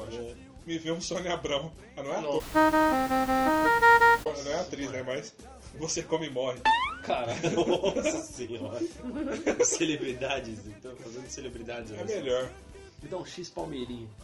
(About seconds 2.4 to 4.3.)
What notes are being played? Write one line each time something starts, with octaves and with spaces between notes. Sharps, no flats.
D#4
D#4
C4
C4
C4
D#4
A#4
A#4
A#4